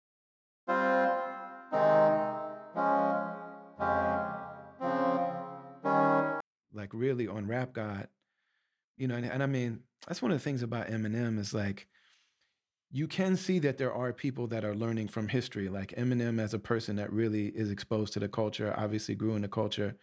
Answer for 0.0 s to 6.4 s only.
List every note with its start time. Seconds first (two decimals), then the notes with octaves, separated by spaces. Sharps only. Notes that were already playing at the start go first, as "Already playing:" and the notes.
0.68 G3 C4 F4 C5
1.72 C3 D#3 G#3 C4 D#4
2.75 F3 G#3 C#4
3.78 F2 C#3 G#3 C#4 G4
4.80 C#3 F3 C4
5.84 D#3 G3 C#4